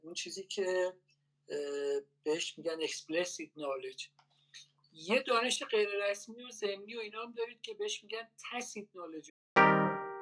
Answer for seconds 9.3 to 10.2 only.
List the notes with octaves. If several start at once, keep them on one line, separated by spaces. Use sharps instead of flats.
D#3 G3 C4 G4 A#4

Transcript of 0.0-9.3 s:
اون چیزی که بهش میگن explicit knowledge. یه دانش غیر رسمی و ضمنی و اینا هم دارید که بهش میگن tacit knowledge